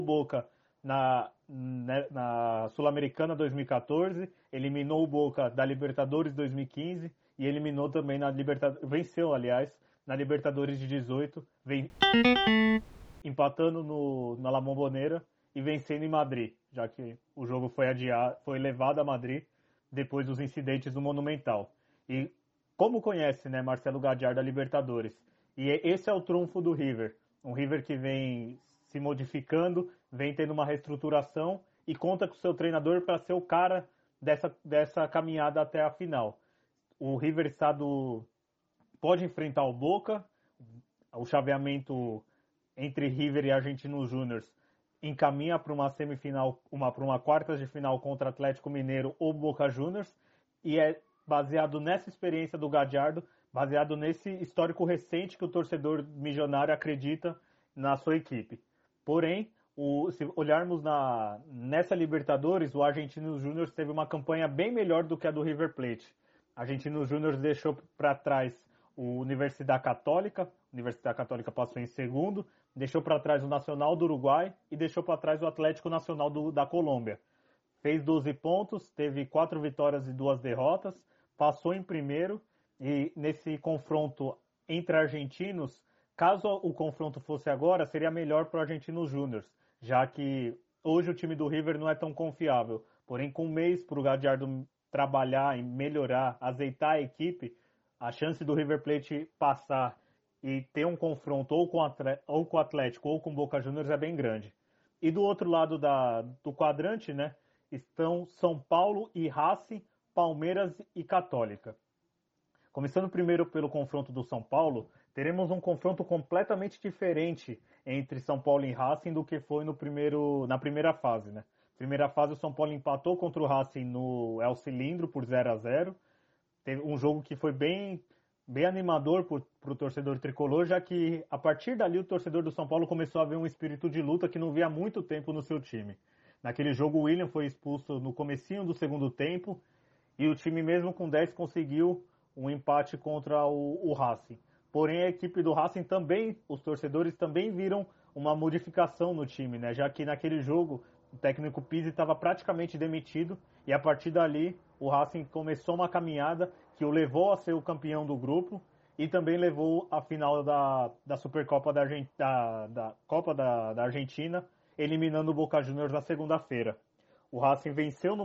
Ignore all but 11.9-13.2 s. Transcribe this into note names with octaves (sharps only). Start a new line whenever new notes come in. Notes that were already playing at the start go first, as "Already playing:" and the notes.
G4
A#3
B3
G4
A3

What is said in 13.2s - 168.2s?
empatando no, na La Bombonera e vencendo em Madrid, já que o jogo foi adiado, foi levado a Madrid depois dos incidentes do Monumental. E como conhece, né, Marcelo Gadiardo da Libertadores. E esse é o trunfo do River, um River que vem se modificando, vem tendo uma reestruturação e conta com o seu treinador para ser o cara dessa, dessa caminhada até a final. O River está do, pode enfrentar o Boca, o chaveamento entre River e Argentinos Júniors encaminha para uma semifinal, uma para uma quartas de final contra Atlético Mineiro ou Boca Juniors e é baseado nessa experiência do Gadiardo, baseado nesse histórico recente que o torcedor milionário acredita na sua equipe. Porém, o, se olharmos na, nessa Libertadores, o Argentino Júnior teve uma campanha bem melhor do que a do River Plate. Argentino Júnior deixou para trás o Universidade Católica. Universidade Católica passou em segundo, deixou para trás o Nacional do Uruguai e deixou para trás o Atlético Nacional do, da Colômbia. Fez 12 pontos, teve quatro vitórias e duas derrotas, passou em primeiro e nesse confronto entre argentinos, caso o confronto fosse agora, seria melhor para o Argentinos Júniors, já que hoje o time do River não é tão confiável. Porém, com um mês para o Gadiardo trabalhar e melhorar, azeitar a equipe, a chance do River Plate passar e ter um confronto ou com, ou com o Atlético ou com o Boca Juniors é bem grande. E do outro lado da, do quadrante, né, estão São Paulo e Racing, Palmeiras e Católica. Começando primeiro pelo confronto do São Paulo, teremos um confronto completamente diferente entre São Paulo e Racing do que foi no primeiro, na primeira fase, né? Primeira fase o São Paulo empatou contra o Racing no El Cilindro por 0 a 0 Teve um jogo que foi bem, bem animador para o torcedor tricolor, já que a partir dali o torcedor do São Paulo começou a ver um espírito de luta que não via há muito tempo no seu time. Naquele jogo o William foi expulso no comecinho do segundo tempo e o time mesmo com 10 conseguiu um empate contra o, o Racing. Porém a equipe do Racing também, os torcedores também viram uma modificação no time, né? Já que naquele jogo o técnico Pizzi estava praticamente demitido e a partir dali o Racing começou uma caminhada que o levou a ser o campeão do grupo e também levou à final da, da Supercopa da, da, da Copa da, da Argentina, eliminando o Boca Juniors na segunda-feira. O Racing venceu no